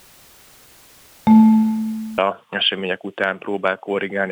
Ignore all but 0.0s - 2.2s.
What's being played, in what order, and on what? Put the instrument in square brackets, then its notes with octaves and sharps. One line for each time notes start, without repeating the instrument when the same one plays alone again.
[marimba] A3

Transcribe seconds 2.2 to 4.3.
a események után próbál korrigálni